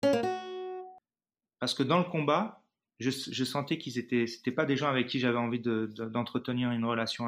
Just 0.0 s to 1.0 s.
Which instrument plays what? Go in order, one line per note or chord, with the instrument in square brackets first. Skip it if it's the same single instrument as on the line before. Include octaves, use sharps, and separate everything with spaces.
[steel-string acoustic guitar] C#4
A#3
F#4